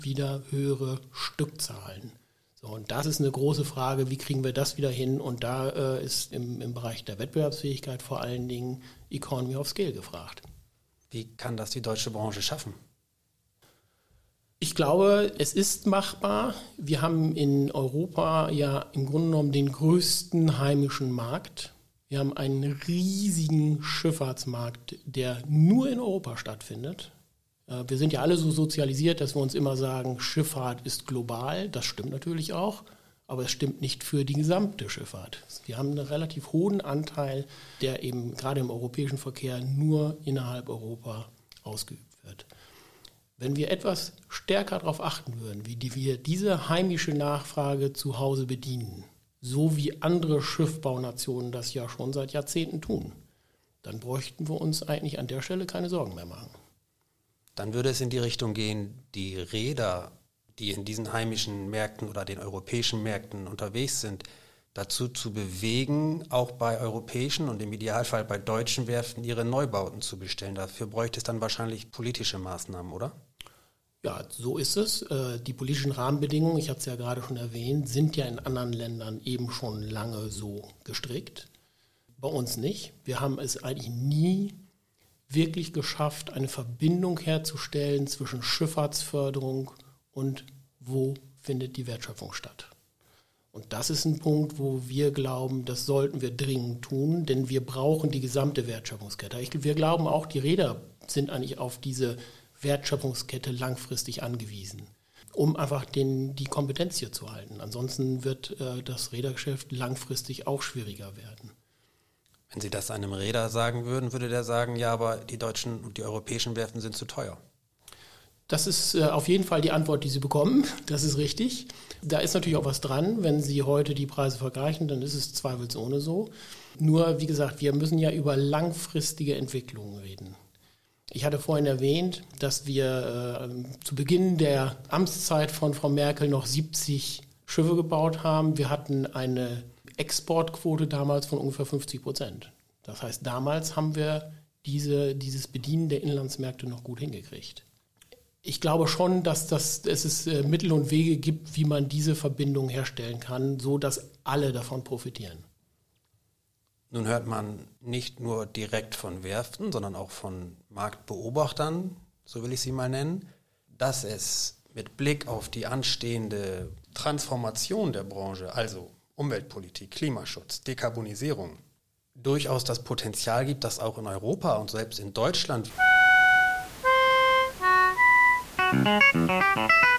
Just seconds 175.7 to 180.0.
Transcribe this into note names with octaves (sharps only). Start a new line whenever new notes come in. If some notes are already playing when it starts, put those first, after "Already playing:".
F#5
C5
F#4
B5
F#4
C2
G#3
C#5
E2
F#3
G4
A2
E5
B4